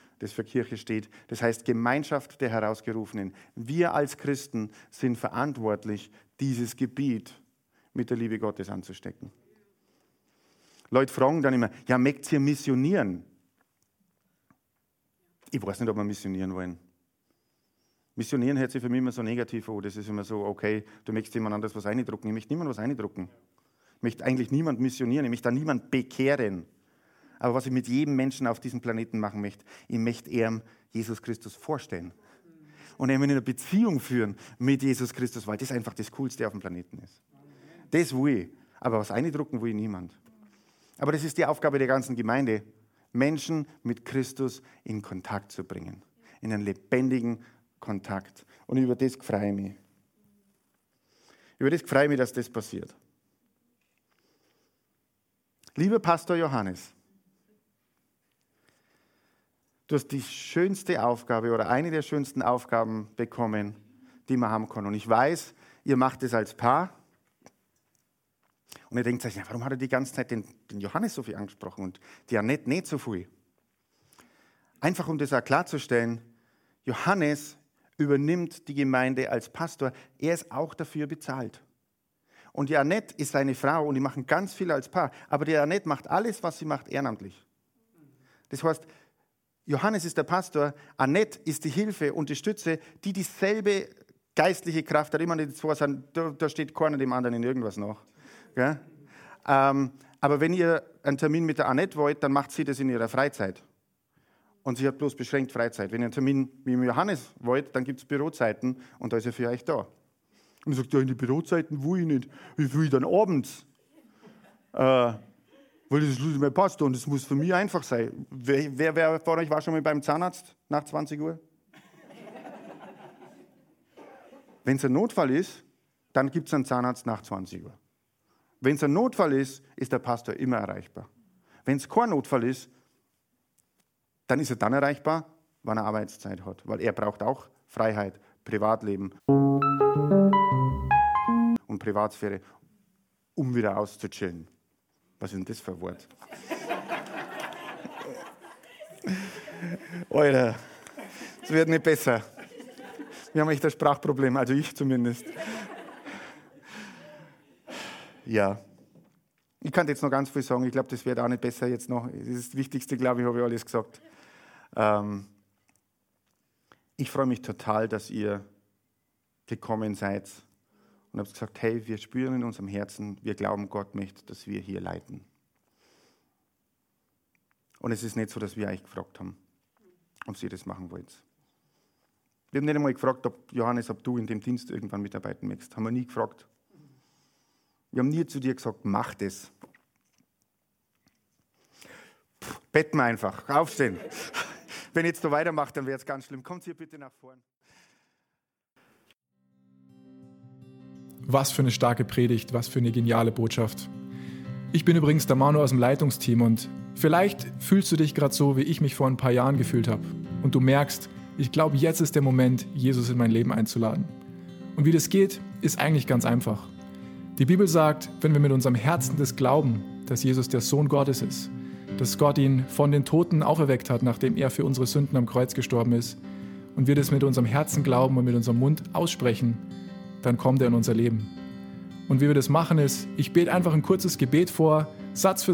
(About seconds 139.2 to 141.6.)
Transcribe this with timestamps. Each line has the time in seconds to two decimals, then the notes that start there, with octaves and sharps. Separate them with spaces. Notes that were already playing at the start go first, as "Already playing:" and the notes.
139.29 C#3
139.62 E6
139.81 G#4
139.96 D3
140.11 G3
140.33 B5
140.52 C3
140.71 C#2
140.91 G#5
141.15 C6
141.28 A#3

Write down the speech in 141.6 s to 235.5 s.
und Privatsphäre, um wieder auszuchillen. Was ist denn das für ein Wort? Alter, es wird nicht besser. Wir haben echt ein Sprachproblem, also ich zumindest. Ja. Ich kann jetzt noch ganz viel sagen. Ich glaube, das wird auch nicht besser jetzt noch. Das ist das Wichtigste, glaube ich, habe ich alles gesagt. Ähm, ich freue mich total, dass ihr gekommen seid und habt gesagt, hey, wir spüren in unserem Herzen, wir glauben, Gott möchte, dass wir hier leiten. Und es ist nicht so, dass wir euch gefragt haben, ob ihr das machen wollt. Wir haben nicht einmal gefragt, ob Johannes, ob du in dem Dienst irgendwann mitarbeiten möchtest. Haben wir nie gefragt. Wir haben nie zu dir gesagt, mach das. Betten einfach, aufstehen. Wenn jetzt so weitermacht, dann wäre es ganz schlimm. Kommt hier bitte nach vorn. Was für eine starke Predigt, was für eine geniale Botschaft. Ich bin übrigens der Manu aus dem Leitungsteam und Vielleicht fühlst du dich gerade so, wie ich mich vor ein paar Jahren gefühlt habe. Und du merkst, ich glaube, jetzt ist der Moment, Jesus in mein Leben einzuladen. Und wie das geht, ist eigentlich ganz einfach. Die Bibel sagt, wenn wir mit unserem Herzen das glauben, dass Jesus der Sohn Gottes ist, dass Gott ihn von den Toten auferweckt hat, nachdem er für unsere Sünden am Kreuz gestorben ist, und wir das mit unserem Herzen glauben und mit unserem Mund aussprechen, dann kommt er in unser Leben. Und wie wir das machen ist, ich bete einfach ein kurzes Gebet vor, Satz für